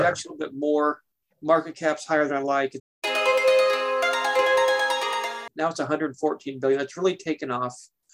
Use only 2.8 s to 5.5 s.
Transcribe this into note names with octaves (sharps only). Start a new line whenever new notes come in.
C4 G#4 D#5
D#5
C5
C5
D#5
D#5
C4 G#4
F5
A#5
G#5
C4 G#4 C5
G#5
A#5
G#5
G#5
A#5
A#3 G#4 A#5
A#5
F5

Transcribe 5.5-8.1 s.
Now it's 114 billion. That's really taken off.